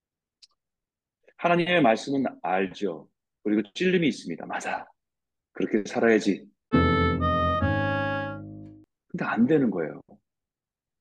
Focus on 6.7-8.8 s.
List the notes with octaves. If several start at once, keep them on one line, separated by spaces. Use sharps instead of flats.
F1 E2 C3 A4
D#5
G#1 C#4